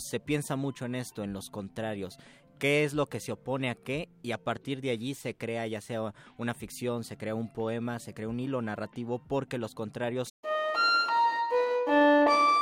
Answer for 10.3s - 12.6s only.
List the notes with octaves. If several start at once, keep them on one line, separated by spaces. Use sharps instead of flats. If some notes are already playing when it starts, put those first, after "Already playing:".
D#5
F6
A#5
B4
D4
D6